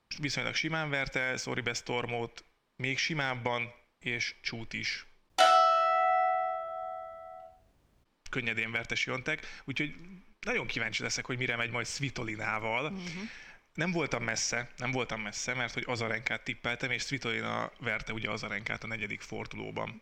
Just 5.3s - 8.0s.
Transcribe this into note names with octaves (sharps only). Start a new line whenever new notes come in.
F#4 E5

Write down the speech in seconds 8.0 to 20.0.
könnyedén verte Siontek, úgyhogy nagyon kíváncsi leszek, hogy mire megy majd Svitolinával. Uh-huh. Nem voltam messze, nem voltam messze, mert hogy Azarenkát tippeltem, és Svitolina verte ugye Azarenkát a negyedik fordulóban.